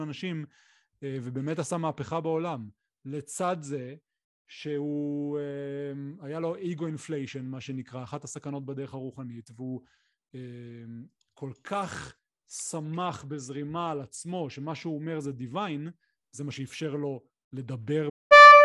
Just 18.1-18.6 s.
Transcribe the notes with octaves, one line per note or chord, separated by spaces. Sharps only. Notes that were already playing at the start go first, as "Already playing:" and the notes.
D5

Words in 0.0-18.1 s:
אנשים uh, ובאמת עשה מהפכה בעולם. לצד זה שהוא, uh, היה לו אגו אינפליישן מה שנקרא, אחת הסכנות בדרך הרוחנית, והוא uh, כל כך שמח בזרימה על עצמו, שמה שהוא אומר זה דיוויין, זה מה שאפשר לו לדבר